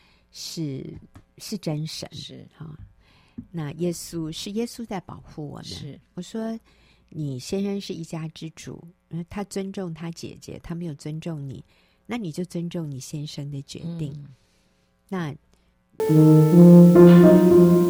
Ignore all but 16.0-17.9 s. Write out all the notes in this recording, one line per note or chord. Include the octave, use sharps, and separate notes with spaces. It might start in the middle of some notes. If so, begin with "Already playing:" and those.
Already playing: A4
D#3
F3
F3 F4
F#3 D#4
F3 F4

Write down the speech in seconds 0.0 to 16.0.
是是真神，是哈、啊。那耶稣是耶稣在保护我们。是，我说你先生是一家之主，他尊重他姐姐，他没有尊重你，那你就尊重你先生的决定。嗯、那。